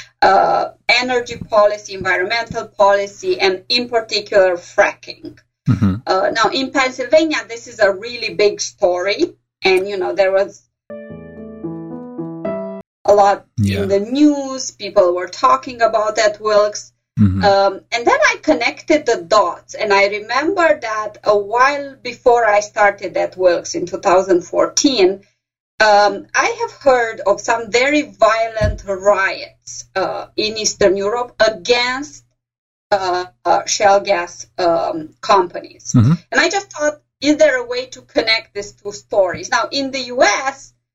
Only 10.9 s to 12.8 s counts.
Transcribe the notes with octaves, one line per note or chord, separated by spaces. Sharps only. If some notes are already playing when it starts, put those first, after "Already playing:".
Already playing: A3 D5
E2
A3
E3
B3
E3
G3 E5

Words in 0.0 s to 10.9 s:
Uh, energy policy, environmental policy, and in particular fracking. Mm-hmm. Uh, now, in Pennsylvania, this is a really big story and you know there was